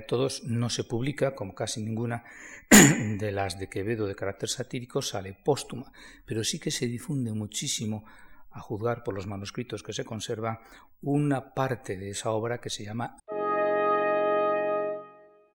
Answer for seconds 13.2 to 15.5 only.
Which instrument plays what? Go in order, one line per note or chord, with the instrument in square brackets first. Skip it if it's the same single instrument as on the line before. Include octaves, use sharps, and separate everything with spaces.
[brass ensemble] F#1 F4 G#4 D#5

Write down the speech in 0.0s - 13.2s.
de todos, no se publica, como casi ninguna de las de Quevedo de carácter satírico, sale póstuma, pero sí que se difunde muchísimo a juzgar por los manuscritos que se conservan, una parte de esa obra que se llama